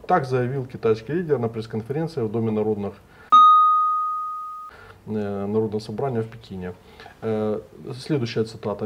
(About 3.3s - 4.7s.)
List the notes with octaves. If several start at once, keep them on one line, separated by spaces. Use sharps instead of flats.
D#6